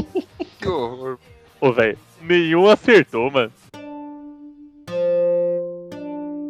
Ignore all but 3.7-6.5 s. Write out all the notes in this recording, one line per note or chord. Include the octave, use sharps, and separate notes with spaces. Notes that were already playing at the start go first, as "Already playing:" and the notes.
D4
F3
D4